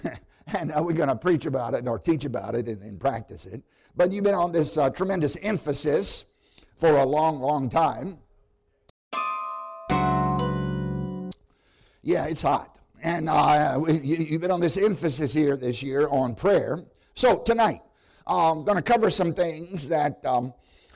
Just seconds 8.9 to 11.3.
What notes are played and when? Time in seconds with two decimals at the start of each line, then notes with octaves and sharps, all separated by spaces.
9.13 D5 E5 C6 D6 D#6
9.90 C#2 C#3 F#3 D4 F#4 C5 E5 F#5
10.39 B4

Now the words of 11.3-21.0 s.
Yeah, it's hot. And uh, you, have been on this emphasis here this year on prayer. So tonight, I'm going to cover some things that um,